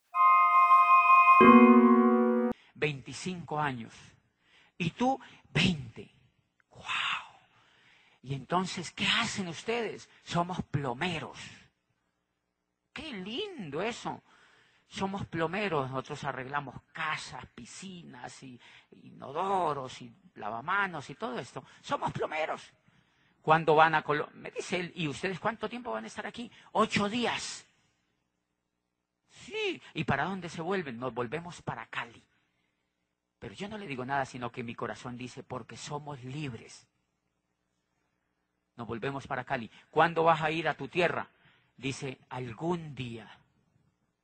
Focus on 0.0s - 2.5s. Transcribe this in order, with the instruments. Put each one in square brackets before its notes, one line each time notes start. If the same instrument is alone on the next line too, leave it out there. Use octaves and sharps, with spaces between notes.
[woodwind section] F5 D#6 [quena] C6
[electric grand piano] A#3 B3 [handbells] F#4